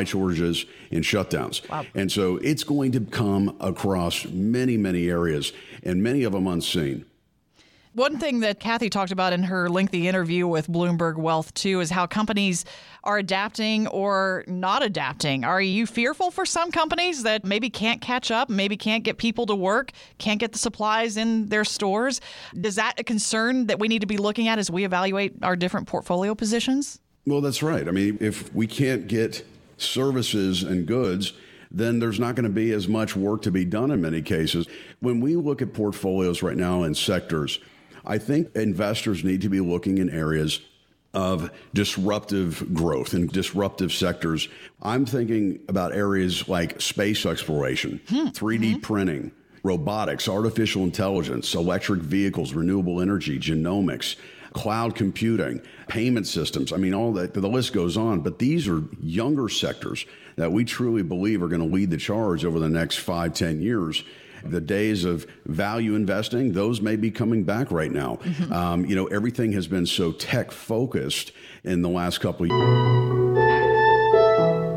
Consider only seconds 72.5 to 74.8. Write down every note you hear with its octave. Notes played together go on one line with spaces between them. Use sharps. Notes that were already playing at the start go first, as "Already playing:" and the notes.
Already playing: B2 A3 F#4 B5
B2
B2
F#4
A4 A5
A4
A5
A4
A4 E5
E3